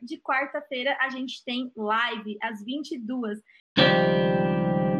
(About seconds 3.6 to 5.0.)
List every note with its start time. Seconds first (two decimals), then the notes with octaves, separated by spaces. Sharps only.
3.77 C#2 D#3 F3 G3 C4 G4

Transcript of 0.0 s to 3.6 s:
de quarta-feira a gente tem live às 22.